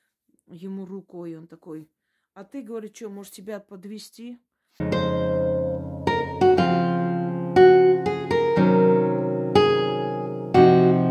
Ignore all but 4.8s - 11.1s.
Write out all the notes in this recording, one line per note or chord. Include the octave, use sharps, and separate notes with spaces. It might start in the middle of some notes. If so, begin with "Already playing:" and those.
Already playing: F2 C#3 G#3 D#4
C5
A#4
F#4
C#3 F3 C4 F4
F#4
G#4
A#4
C3 D#3 F#3 C#4
G#4
C3 F3 C4 D#4 F#4